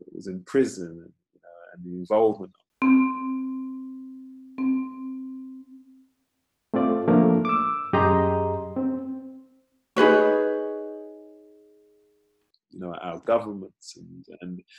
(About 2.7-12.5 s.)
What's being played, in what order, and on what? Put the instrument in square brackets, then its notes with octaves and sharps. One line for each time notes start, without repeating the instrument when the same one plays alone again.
[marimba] C4
C4
[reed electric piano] A3 C4 F4 D5
F3 A3 A#3 D4 A#4
D6 E6
F#2 G4 G#4 D#5 A#5 C6
C4
[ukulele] D#4 G#4 B4 C#5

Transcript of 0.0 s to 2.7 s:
was in prison, and the involvement,